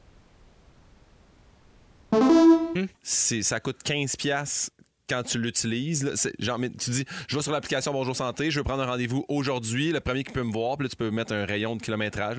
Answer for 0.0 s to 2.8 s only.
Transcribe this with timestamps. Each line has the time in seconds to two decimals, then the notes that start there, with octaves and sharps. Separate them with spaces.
2.12 A3
2.21 C4
2.29 E4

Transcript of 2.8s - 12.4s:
c'est, ça coûte 15$ piastres quand tu l'utilises. Genre, tu dis, je vais sur l'application Bonjour Santé, je veux prendre un rendez-vous aujourd'hui, le premier qui peut me voir, puis là, tu peux mettre un rayon de kilométrage,